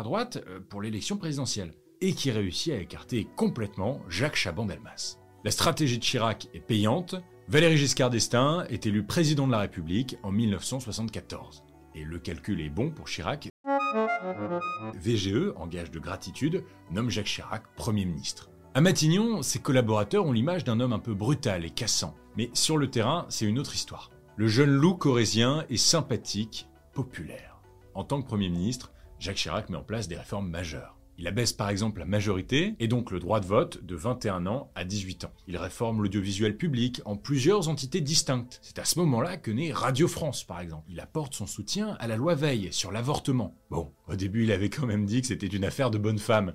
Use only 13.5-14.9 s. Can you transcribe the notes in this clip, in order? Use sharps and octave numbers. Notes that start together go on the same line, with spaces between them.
C#4
D#6
A3
F5
F#3
G#2
F3
D#6
A2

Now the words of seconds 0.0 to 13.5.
droite euh, pour l'élection présidentielle et qui réussit à écarter complètement Jacques Chaban-Delmas. La stratégie de Chirac est payante, Valéry Giscard d'Estaing est élu président de la République en 1974. Et le calcul est bon pour Chirac,